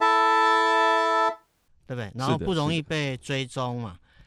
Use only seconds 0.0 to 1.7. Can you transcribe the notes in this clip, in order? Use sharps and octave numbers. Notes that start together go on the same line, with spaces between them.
E4 A4 E5 A5